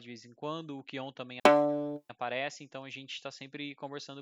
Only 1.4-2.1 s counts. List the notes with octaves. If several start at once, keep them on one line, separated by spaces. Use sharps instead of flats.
D3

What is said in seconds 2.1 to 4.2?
aparece, então a gente está sempre conversando